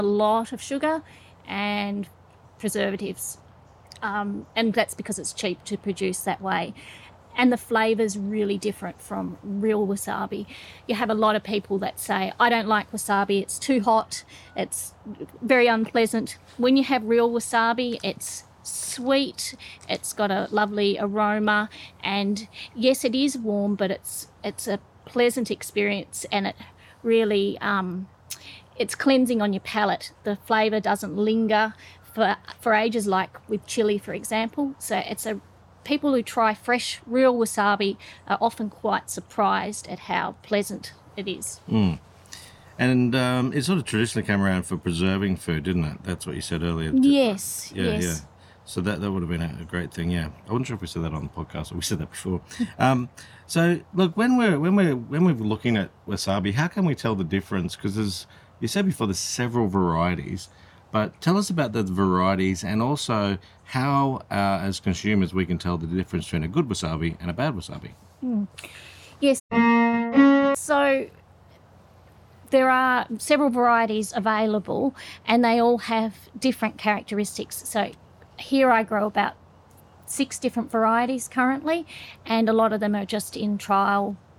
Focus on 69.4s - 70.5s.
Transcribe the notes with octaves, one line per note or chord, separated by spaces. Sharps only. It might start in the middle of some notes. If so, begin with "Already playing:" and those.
A#3
C#4